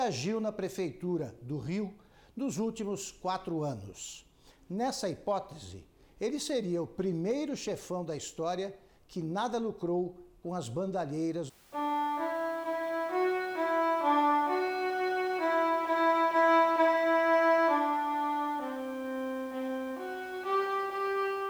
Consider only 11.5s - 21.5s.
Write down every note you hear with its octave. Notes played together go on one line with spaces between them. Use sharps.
D4
E4
E4
F#4
E4
D4
F#4
E4
E4
E4
E4
D4
C4
C4
F#4
G4
G4